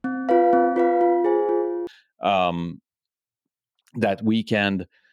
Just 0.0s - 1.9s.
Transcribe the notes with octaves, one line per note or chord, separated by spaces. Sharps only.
C4
F4 B4 F5
C4
F4 B4 F5
F4
G#4 C5 G#5
F4